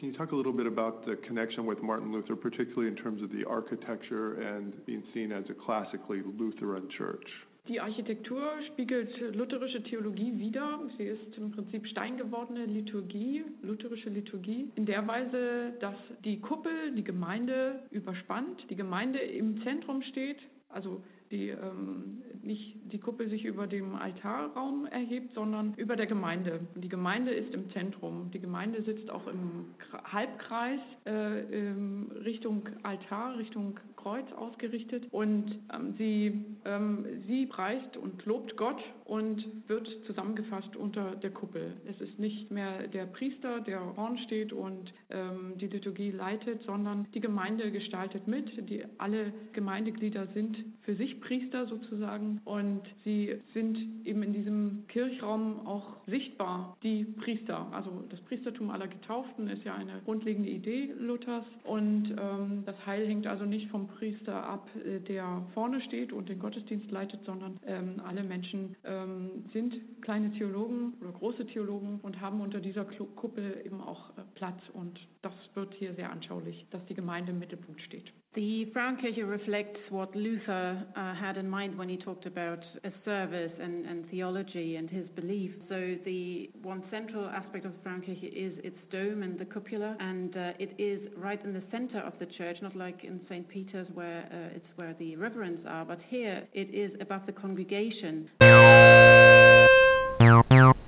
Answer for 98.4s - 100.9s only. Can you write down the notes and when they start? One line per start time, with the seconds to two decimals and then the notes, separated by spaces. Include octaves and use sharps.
98.41 A#2 C5
100.20 A#2
100.51 C3